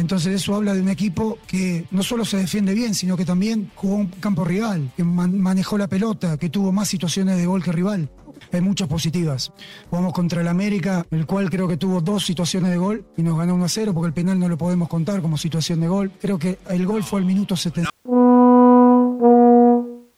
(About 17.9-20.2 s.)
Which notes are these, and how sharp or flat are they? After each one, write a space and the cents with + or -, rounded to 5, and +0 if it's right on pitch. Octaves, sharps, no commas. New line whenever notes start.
B3 +0
B3 -45